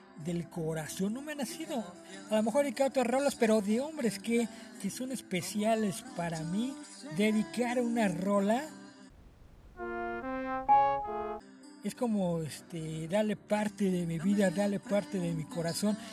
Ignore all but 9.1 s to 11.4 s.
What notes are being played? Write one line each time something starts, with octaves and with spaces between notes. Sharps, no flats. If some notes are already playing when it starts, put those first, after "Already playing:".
A#3 F4
C4
C#3 C#5 G#5
A3 F4 G#4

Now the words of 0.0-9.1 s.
del corazón, no me ha nacido. A lo mejor he dedicado otras rolas, pero de hombres que, que son especiales para mí, dedicar una rola